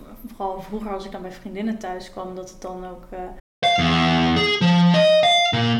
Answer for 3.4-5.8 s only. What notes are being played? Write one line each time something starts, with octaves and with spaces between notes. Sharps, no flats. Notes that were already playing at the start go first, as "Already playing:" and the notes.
F5
E2
G#4
F3
D#5
F5
A#2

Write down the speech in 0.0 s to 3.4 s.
vooral vroeger als ik dan bij vriendinnen thuis kwam, dat het dan ook, eh,